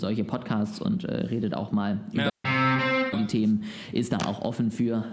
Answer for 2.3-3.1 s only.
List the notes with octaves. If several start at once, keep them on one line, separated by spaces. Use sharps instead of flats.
C3
C4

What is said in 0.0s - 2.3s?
solche Podcasts und äh, redet auch mal ja.